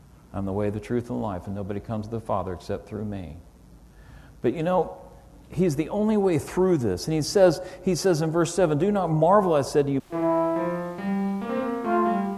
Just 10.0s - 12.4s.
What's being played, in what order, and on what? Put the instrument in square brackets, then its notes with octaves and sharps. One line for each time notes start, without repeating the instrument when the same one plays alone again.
[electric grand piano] E3 [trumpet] E4
[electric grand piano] F3
G3
A#3
C4
A#3
[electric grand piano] A3 [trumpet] F4
[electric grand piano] G3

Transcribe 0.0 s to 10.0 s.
I'm the way, the truth, and the life, and nobody comes to the Father except through me. But you know, he's the only way through this. And he says, he says in verse 7, Do not marvel, I said to you,